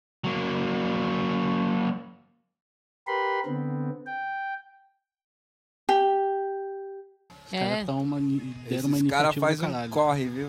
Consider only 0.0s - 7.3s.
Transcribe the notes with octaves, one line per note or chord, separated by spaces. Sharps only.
F#3 A#3
G4 A#4 B4 B5 C6
D3 B3 C4
G5
G4